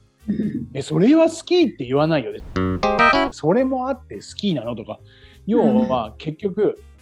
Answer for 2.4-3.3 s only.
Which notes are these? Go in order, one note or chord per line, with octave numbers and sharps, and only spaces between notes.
F#2
G#3 G4 C5
A#3 D#5 E5 G5
C#4 E4 F#4